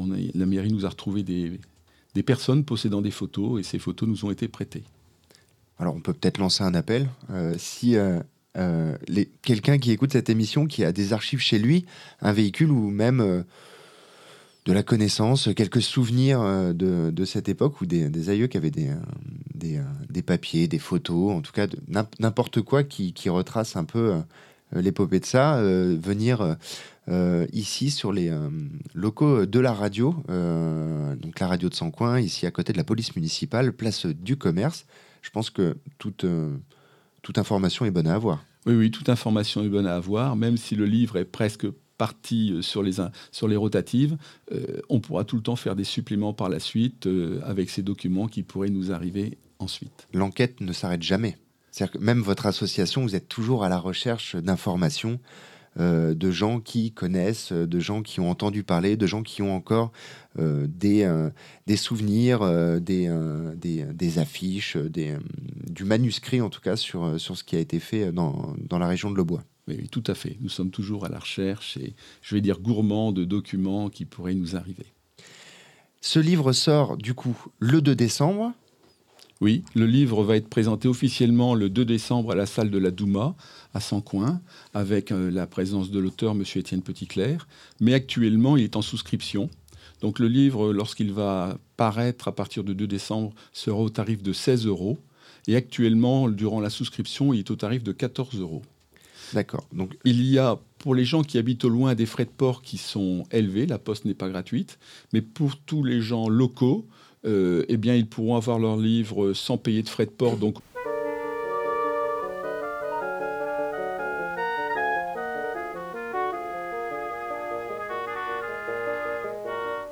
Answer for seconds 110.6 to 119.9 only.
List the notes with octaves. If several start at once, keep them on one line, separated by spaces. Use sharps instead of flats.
B4
D3 A#4 D5
D4
D3
F#3
D3
D4
D3
B4
F#3
D5
D3 B4 D#5
D4 D5 F5
D3 B4 D#5
A#5
F#3 F5 G#5
D3 F5 G#5
D4
F5 G#5
D3
D#5 F#5
F#3
D2 F5 G#5
F3
A#3 F#5 A#5
D3
A#5
D2 F5 G#5
F3
G#5
A#3 D#5 F#5
D3
A#4
D2 F4 G#4
F3 F#4
A#3 F4
D3 F#4
D2 F4 G#4
F3
A#3
D3
A#2
D4
A#2
G#3
G#4
A#2 F#4
D4 G#4
F#4
A#2
F4 G#4
G#3
A#2
D4
A#2
G#3
A#2 F#4 A#4
D4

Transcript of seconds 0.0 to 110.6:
La mairie nous a retrouvé des, personnes possédant des photos, et ces photos nous ont été prêtées. Alors on peut peut-être lancer un appel. Euh, si euh, quelqu'un qui écoute cette émission, qui a des archives chez lui, un véhicule ou même de la connaissance, quelques souvenirs de, cette époque ou des, aïeux qui avaient des, euh, euh, des, papiers, des photos, en tout cas n'importe quoi qui, retrace un peu l'épopée de ça, venir ici sur les locaux de la radio, donc la radio de Sancoin, ici à côté de la police municipale, place du commerce. Je pense que toute, toute information est bonne à avoir. Oui, oui, toute information est bonne à avoir, même si le livre est presque partie euh, sur les, sur les rotatives, euh, on pourra tout le temps faire des suppléments par la suite euh, avec ces documents qui pourraient nous arriver ensuite. L'enquête ne s'arrête jamais. C'est-à-dire que même votre association, vous êtes toujours à la recherche d'informations, de gens qui connaissent, de gens qui ont entendu parler, de gens qui ont encore des, des souvenirs, des, des, affiches, des, du manuscrit en tout cas sur, sur ce qui a été fait dans, dans la région de Lobois. Oui, tout à fait. Nous sommes toujours à la recherche et, je vais dire, gourmands de documents qui pourraient nous arriver. Ce livre sort du coup le 2 décembre. Oui, le livre va être présenté officiellement le 2 décembre à la salle de la Douma, à Sancoin, avec euh, la présence de l'auteur, M. Étienne Petitclerc. Mais actuellement, il est en souscription. Donc le livre, lorsqu'il va paraître à partir de 2 décembre, sera au tarif de 16 euros. Et actuellement, durant la souscription, il est au tarif de 14 euros. D'accord. Donc il y a pour les gens qui habitent au loin des frais de port qui sont élevés, la poste n'est pas gratuite, mais pour tous les gens locaux, euh, eh bien, ils pourront avoir leur livre sans payer de frais de port, donc